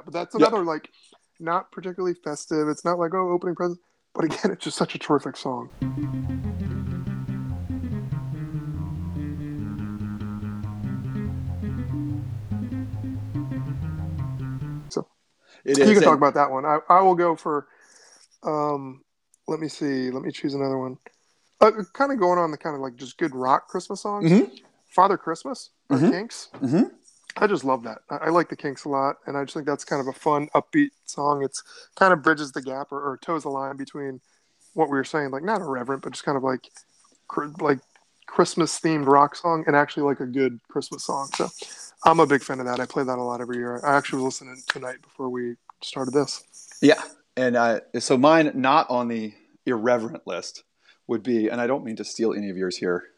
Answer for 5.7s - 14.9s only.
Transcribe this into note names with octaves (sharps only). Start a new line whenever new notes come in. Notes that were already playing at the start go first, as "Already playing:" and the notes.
C3 C4
D4
C3
C4
F2
C4
F2 G#3
G3
C3 F3
G3
C3 F3
C3 G3
C3 G3
F2
F2 C4
B3
C3 G#3
C3 D#3
D3 D#3
D3
F2
F2
D3
D3
G#2
G#2
G#2
G#2
G#2
G#2
C3 G3
C3
G#3
F2
F2
G#3
C3
B3
C3
D4
G#2
G#2
G#2 G#3
B3
G#2 C4
G#2
C4
G#2
C3 D4
C4
C3
D3
F2
D#3
F2
C3
C3
D3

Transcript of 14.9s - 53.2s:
So it you is. can talk about that one. I, I will go for um let me see. Let me choose another one. Uh, kind of going on the kind of like just good rock Christmas songs. Mhm. Father Christmas by Mhm. Kinks. Mhm. I just love that. I, I like the Kinks a lot, and I just think that's kind of a fun, upbeat song. It's kind of bridges the gap or, or toes the line between what we were saying, like not irreverent, but just kind of like like Christmas themed rock song, and actually like a good Christmas song. So I'm a big fan of that. I play that a lot every year. I actually was listening tonight before we started this. Yeah, and uh, so mine not on the irreverent list would be, and I don't mean to steal any of yours here,